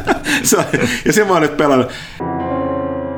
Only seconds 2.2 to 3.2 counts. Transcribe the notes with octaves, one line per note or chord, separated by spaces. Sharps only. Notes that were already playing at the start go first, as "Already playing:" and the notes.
Already playing: F2 C#3 E3 F#4
C4
C#4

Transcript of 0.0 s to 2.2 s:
On- ja se mä oon nyt pelannut.